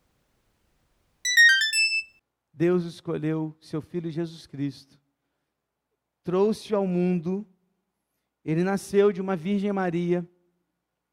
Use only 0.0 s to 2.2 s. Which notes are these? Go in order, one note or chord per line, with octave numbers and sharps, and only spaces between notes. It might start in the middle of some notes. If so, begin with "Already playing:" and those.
B6
A#6
G6
A6
E7